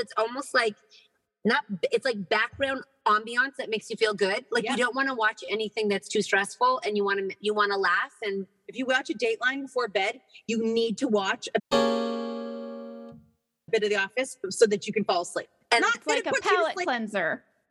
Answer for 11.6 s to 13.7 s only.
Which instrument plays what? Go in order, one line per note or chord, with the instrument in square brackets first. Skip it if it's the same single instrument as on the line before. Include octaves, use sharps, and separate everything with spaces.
[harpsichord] A#3 C#4 G4 G#4 A5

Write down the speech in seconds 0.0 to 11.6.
It's almost like not it's like background ambiance that makes you feel good. Like Yeah. you don't want to watch anything that's too stressful and you want to you want to laugh and If you watch a Dateline before bed, you need to watch a